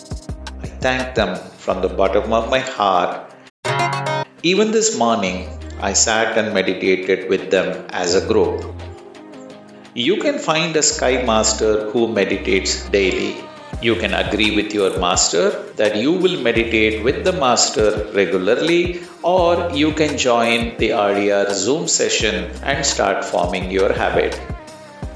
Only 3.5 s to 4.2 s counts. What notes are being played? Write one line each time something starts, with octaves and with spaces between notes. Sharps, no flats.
C#3 F#3 D#4
F4
F#4
D#4